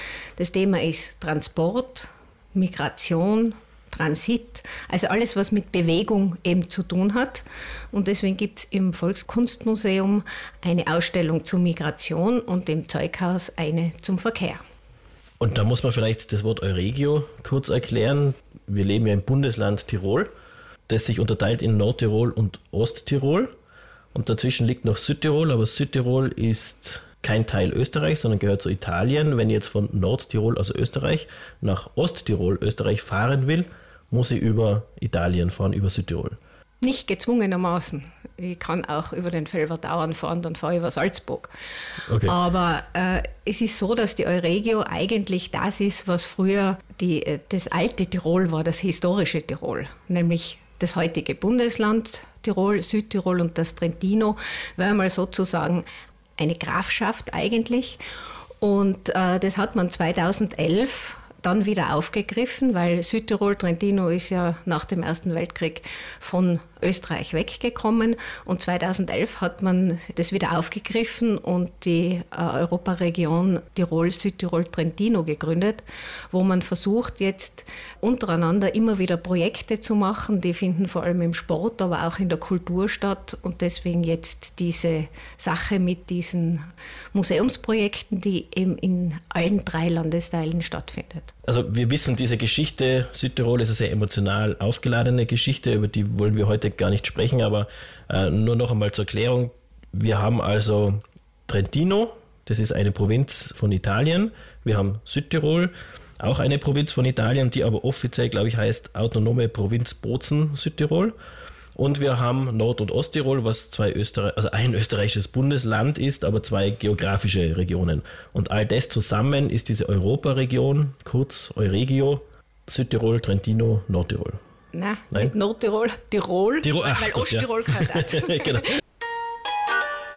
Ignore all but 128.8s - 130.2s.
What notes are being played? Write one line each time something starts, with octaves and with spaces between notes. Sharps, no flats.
A#4
G#5 B5
A#3 G4 G#5 F#6
D5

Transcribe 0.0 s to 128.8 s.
Das Thema ist Transport, Migration, Transit, also alles, was mit Bewegung eben zu tun hat. Und deswegen gibt es im Volkskunstmuseum eine Ausstellung zur Migration und im Zeughaus eine zum Verkehr. Und da muss man vielleicht das Wort Euregio kurz erklären. Wir leben ja im Bundesland Tirol, das sich unterteilt in Nordtirol und Osttirol. Und dazwischen liegt noch Südtirol, aber Südtirol ist kein Teil Österreichs, sondern gehört zu Italien. Wenn ich jetzt von Nordtirol, also Österreich, nach Osttirol, Österreich fahren will, muss ich über Italien fahren, über Südtirol. Nicht gezwungenermaßen. Ich kann auch über den Felverdauern fahren, dann fahre ich über Salzburg. Okay. Aber äh, es ist so, dass die Euregio eigentlich das ist, was früher die, äh, das alte Tirol war, das historische Tirol, nämlich das heutige Bundesland Tirol, Südtirol und das Trentino, war einmal sozusagen eine Grafschaft eigentlich. Und äh, das hat man 2011 dann wieder aufgegriffen, weil Südtirol, Trentino ist ja nach dem Ersten Weltkrieg von Österreich weggekommen. Und 2011 hat man das wieder aufgegriffen und die äh, Europaregion Tirol, Südtirol, Trentino gegründet, wo man versucht jetzt untereinander immer wieder Projekte zu machen, die finden vor allem im Sport, aber auch in der Kultur statt. Und deswegen jetzt diese Sache mit diesen Museumsprojekten, die eben in allen drei Landesteilen stattfindet. Also wir wissen, diese Geschichte Südtirol ist eine sehr emotional aufgeladene Geschichte, über die wollen wir heute gar nicht sprechen, aber äh, nur noch einmal zur Erklärung. Wir haben also Trentino, das ist eine Provinz von Italien. Wir haben Südtirol, auch eine Provinz von Italien, die aber offiziell, glaube ich, heißt Autonome Provinz Bozen Südtirol. Und wir haben Nord- und Osttirol, was zwei Österreich, also ein österreichisches Bundesland ist, aber zwei geografische Regionen. Und all das zusammen ist diese Europaregion, kurz Euregio, Südtirol, Trentino, Nordtirol. Nein, Nein, nicht Nordtirol, Tirol, Tirol ach, weil Osttirol ja. genau.